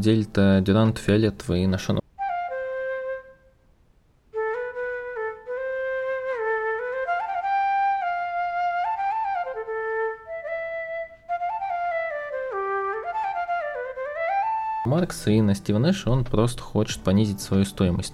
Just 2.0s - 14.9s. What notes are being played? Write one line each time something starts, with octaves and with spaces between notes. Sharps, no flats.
G5
F5
C5
A4
B4
B4
A4
B4
C5
A4
B4
C5
F5
A5
G5
F5
G5
F5
A5
G5
A5
G5
F5
C5
A4
A4
E5
D5
E5
F5
F5
A5
G5
F5
E5
D5
C5
G4
A4
F5
A5
G5
F5
F5
D5
B4
C5
C5
D5
E5
G5
A5